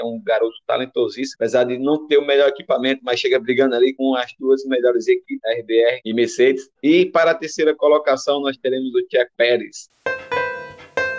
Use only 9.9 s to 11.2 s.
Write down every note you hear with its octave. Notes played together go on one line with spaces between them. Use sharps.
C5
B4
C5
C5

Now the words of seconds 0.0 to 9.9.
é um garoto talentosíssimo, apesar de não ter o melhor equipamento, mas chega brigando ali com as duas melhores equipes, RBR e Mercedes. E para a terceira colocação, nós teremos o Checo Pérez.